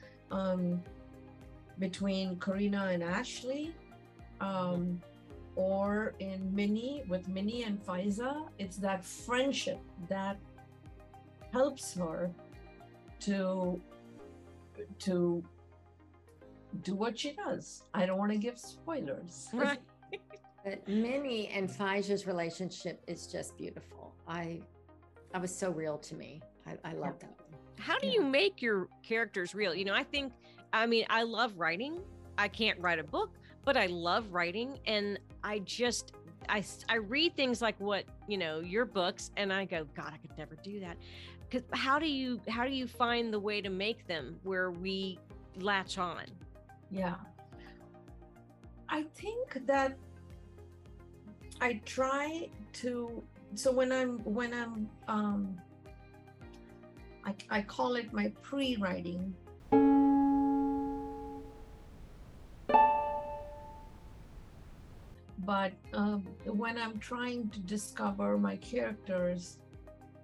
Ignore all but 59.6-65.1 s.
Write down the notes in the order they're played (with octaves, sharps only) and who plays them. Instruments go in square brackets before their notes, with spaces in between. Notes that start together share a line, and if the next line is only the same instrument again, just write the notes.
[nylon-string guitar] C#4 A4 G#5
[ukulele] D5 A5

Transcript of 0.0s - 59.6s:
um, between Karina and Ashley, um, or in Minnie with Minnie and Faiza, it's that friendship that helps her to to do what she does. I don't want to give spoilers. Right. but Minnie and Faiza's relationship is just beautiful. I that was so real to me. I, I love yeah. that one. How do yeah. you make your characters real? You know, I think I mean I love writing. I can't write a book, but I love writing and I just I I read things like what, you know, your books and I go, god, I could never do that. Cuz how do you how do you find the way to make them where we latch on? Yeah. I think that I try to so when I'm when I'm um I, I call it my pre-writing